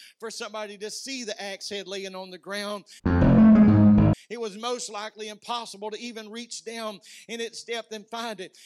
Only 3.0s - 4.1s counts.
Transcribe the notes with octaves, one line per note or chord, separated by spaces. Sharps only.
F2
F1
A3
G#3
G#2
G#1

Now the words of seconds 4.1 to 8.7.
It was most likely impossible to even reach down in its depth and find it.